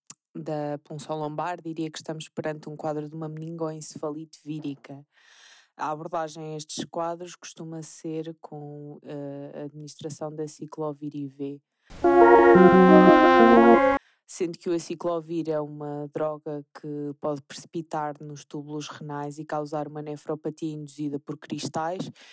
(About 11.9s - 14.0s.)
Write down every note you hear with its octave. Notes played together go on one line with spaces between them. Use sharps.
C#4 F4
A#4
F4
F#3 C4
F#3
D#4
F4
F4
A#3
C#4 F4
C5